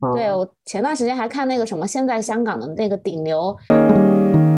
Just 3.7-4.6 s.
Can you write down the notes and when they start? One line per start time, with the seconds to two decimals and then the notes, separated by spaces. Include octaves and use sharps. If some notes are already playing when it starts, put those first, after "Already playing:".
Already playing: D#3 A#3 C#4 G#4 D#5
3.89 G#3
3.95 G3
4.34 D#3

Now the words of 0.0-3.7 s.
对我前段时间还看那个什么，现在香港的那个顶流